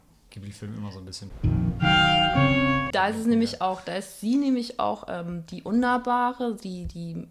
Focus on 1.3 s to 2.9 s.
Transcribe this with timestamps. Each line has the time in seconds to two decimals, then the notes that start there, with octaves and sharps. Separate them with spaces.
1.44 A#1 F2 D#3
1.82 D#3 E3 F#3 F5 G5
2.35 C#3 C4 C#5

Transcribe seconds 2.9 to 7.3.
Da ist es nämlich auch, da ist sie nämlich auch ähm, die Unnahbare, die, die